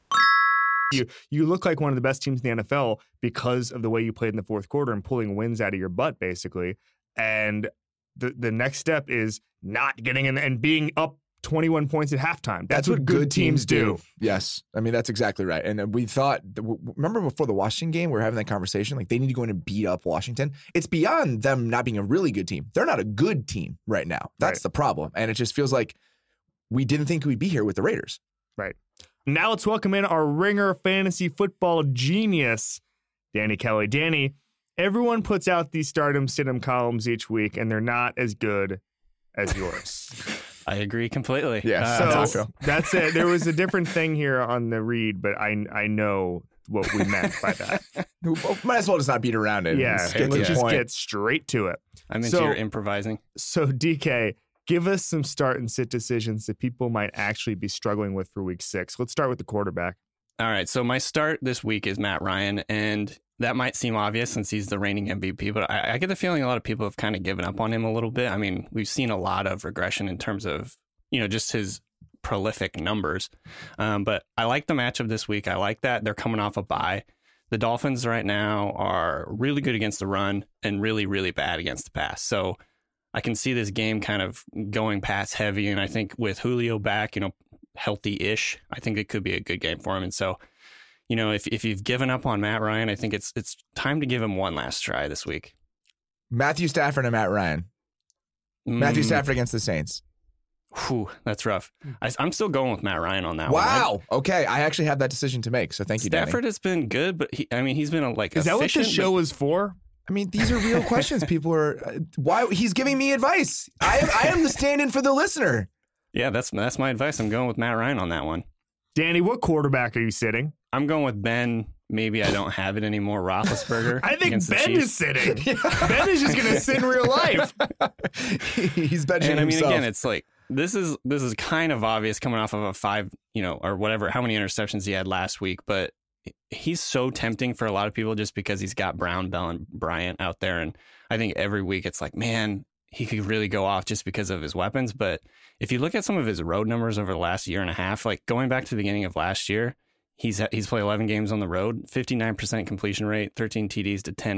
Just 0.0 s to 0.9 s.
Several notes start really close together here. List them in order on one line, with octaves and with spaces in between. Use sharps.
C#6 E6 G#6 B6 A#6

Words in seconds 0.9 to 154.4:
You you look like one of the best teams in the NFL because of the way you played in the fourth quarter and pulling wins out of your butt, basically. And the the next step is not getting in and being up. 21 points at halftime. That's, what, good teams do. Yes. I mean, that's exactly right. And uh, we thought, remember before the Washington game, we were having that conversation, like they need to go in and beat up Washington. It's beyond them not being a really good team. They're not a good team right now. That's Right. the problem. And it just feels like we didn't think we'd be here with the Raiders. Right. Now let's welcome in our ringer fantasy football genius, Danny Kelly. Danny, everyone puts out these stardom situm columns each week, and they're not as good as yours. I agree completely. Yeah, Uh, so that's how that's it. There was a different thing here on the read, but I I know what we meant by that. Might as well just not beat around it. yeah, Let's get let's just point. get straight to it. I'm into So- your improvising. So DK, give us some start and sit decisions that people might actually be struggling with for week six. Let's start with the quarterback. All right. So my start this week is Matt Ryan, and that might seem obvious since he's the reigning MVP, but I, I get the feeling a lot of people have kind of given up on him a little bit. I mean, we've seen a lot of regression in terms of you know just his prolific numbers, um, but I like the matchup this week. I like that they're coming off a bye. The Dolphins right now are really good against the run and really, really bad against the pass. So I can see this game kind of going pass heavy. And I think with Julio back, you know, healthy ish, I think it could be a good game for him. And so, you know, if, if you've given up on Matt Ryan, I think it's it's time to give him one last try this week. Matthew Stafford and Matt Ryan. Matthew Mm, Stafford against the Saints. whew, that's rough. I, am still going with Matt Ryan on that one. Wow. Okay. I actually have that decision to make. So thank you, Danny. Stafford has been good, but he, I mean, he's been a, like Is that what efficient, the show is for? I mean, these are real questions. People are uh, why he's giving me advice. I am, I am the stand-in for the listener. Yeah, that's that's my advice. I'm going with Matt Ryan on that one. Danny, what quarterback are you sitting? I'm going with Ben. Maybe I don't have it anymore. Roethlisberger. I think Ben is sitting. Ben is just going to sit in real life. he's benching and I mean, himself. again, it's like this is this is kind of obvious coming off of a five, you know, or whatever, how many interceptions he had last week, but he's so tempting for a lot of people just because he's got Brown, Bell, and Bryant out there, and I think every week it's like, man, he could really go off just because of his weapons. But if you look at some of his road numbers over the last year and a half, like going back to the beginning of last year, he's he's played 11 games on the road, 59% completion rate, 13 TDs to 10